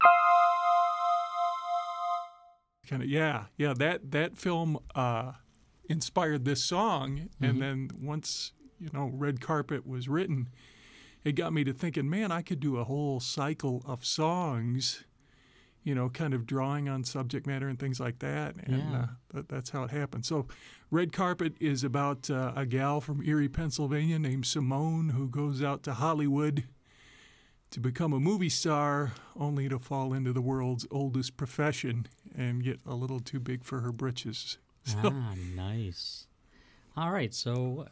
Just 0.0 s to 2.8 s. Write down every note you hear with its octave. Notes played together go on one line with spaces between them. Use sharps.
F5 C6 D#6 E6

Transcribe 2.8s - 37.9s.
kind of yeah, yeah. That that film uh, inspired this song, Mm-hmm. and then once you know Red Carpet was written, it got me to thinking, man, I could do a whole cycle of songs, you know, kind of drawing on subject matter and things like that, and Yeah. uh, that, that's how it happened. So, Red Carpet is about uh, a gal from Erie, Pennsylvania, named Simone, who goes out to Hollywood to become a movie star, only to fall into the world's oldest profession and get a little too big for her britches. So, Ah, nice. All right, so